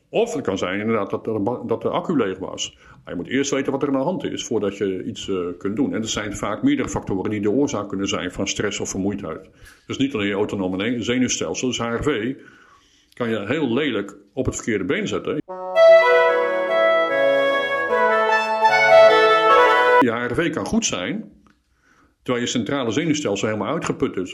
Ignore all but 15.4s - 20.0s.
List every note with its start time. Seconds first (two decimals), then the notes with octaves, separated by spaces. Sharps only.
15.49 F#3
15.76 E5
15.89 F#3
16.02 B4
16.28 A2 C#5
16.68 E3 E5
17.08 C#3 C#5
17.49 E2
17.89 A3 B4
18.09 A4
18.29 A3 A5
18.62 A5
18.69 C#3 F#5
18.90 E5
19.09 E3 A4
19.29 A4
19.50 B2 C#5
19.57 B4
19.66 A4
19.75 B4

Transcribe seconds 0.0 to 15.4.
Of het kan zijn inderdaad dat, dat de accu leeg was. Maar je moet eerst weten wat er aan de hand is. Voordat je iets uh, kunt doen. En er zijn vaak meerdere factoren die de oorzaak kunnen zijn van stress of vermoeidheid. Dus niet alleen je autonome zenuwstelsel. Dus HRV kan je heel lelijk op het verkeerde been zetten.